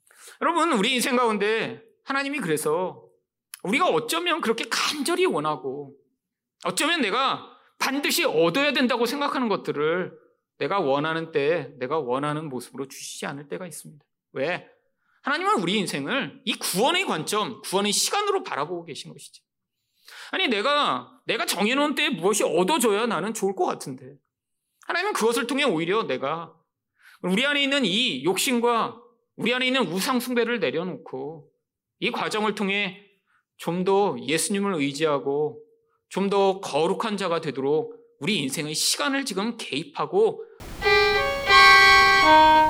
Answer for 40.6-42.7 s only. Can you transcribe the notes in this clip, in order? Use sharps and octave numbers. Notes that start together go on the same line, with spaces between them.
G4 G#4
C#5
G4 C#6
D#4